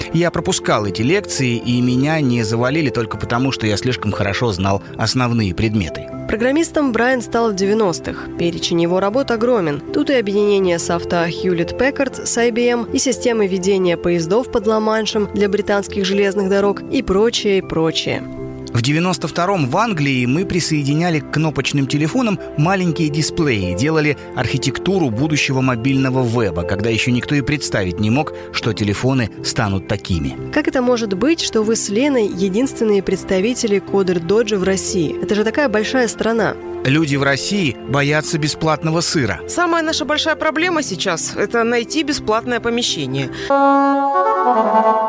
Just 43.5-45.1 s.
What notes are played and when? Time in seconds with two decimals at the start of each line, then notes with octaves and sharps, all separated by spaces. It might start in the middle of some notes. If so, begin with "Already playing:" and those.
Already playing: C#4
44.14 F#4
44.25 A4
44.35 F#4
44.45 B3
44.55 A3
44.63 G#3
44.73 A3
44.84 A3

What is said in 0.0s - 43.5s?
Я пропускал эти лекции, и меня не завалили только потому, что я слишком хорошо знал основные предметы. Программистом Брайан стал в 90-х. Перечень его работ огромен. Тут и объединение софта Hewlett Packard с IBM, и системы ведения поездов под Ла-Маншем для британских железных дорог, и прочее, и прочее. В 92-м в Англии мы присоединяли к кнопочным телефонам маленькие дисплеи, делали архитектуру будущего мобильного веба, когда еще никто и представить не мог, что телефоны станут такими. Как это может быть, что вы с Леной единственные представители кодер Доджа в России? Это же такая большая страна. Люди в России боятся бесплатного сыра. Самая наша большая проблема сейчас– это найти бесплатное помещение.